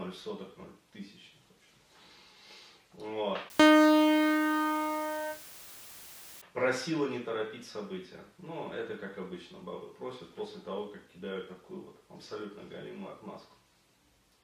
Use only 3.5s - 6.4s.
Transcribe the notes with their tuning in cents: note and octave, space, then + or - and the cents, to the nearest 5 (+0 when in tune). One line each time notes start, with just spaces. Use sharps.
D#4 -25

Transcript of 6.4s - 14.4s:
Просила не торопить события. Ну, это как обычно бабы просят после того, как кидают такую вот абсолютно галимую отмазку.